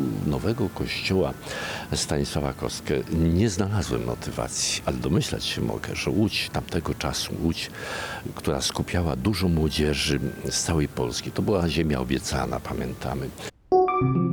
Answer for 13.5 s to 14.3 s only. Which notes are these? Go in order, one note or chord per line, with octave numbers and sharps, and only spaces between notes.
F#4
D6
C3
F3